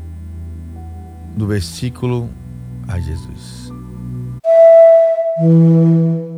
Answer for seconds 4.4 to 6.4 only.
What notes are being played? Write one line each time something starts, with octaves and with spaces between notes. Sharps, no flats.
E5
E3